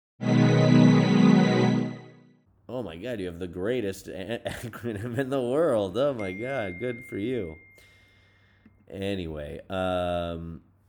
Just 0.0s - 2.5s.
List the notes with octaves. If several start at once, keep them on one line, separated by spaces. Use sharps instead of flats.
B2 D#3 F#3 G#3 B3 B6